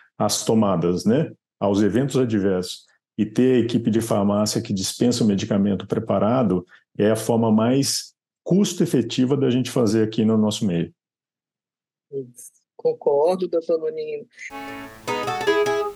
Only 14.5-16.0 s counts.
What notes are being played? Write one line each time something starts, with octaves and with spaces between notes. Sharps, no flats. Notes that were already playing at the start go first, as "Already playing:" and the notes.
Already playing: A3 C#4
A2
G#3 B3 D#4
G#4
F#4 A4
A4
G#3 E4 G#4
E4 G#4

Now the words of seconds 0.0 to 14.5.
às tomadas, né, aos eventos adversos, e ter a equipe de farmácia que dispensa o medicamento preparado é a forma mais custo-efetiva da gente fazer aqui no nosso meio. Concordo, doutor Nonino.